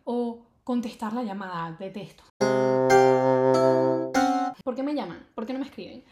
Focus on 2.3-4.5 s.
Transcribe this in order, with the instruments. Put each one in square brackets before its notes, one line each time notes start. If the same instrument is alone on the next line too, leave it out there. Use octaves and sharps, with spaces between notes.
[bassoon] C3 [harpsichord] G#3
[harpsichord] G4 F5 G5
E4
C4 C#4 F#5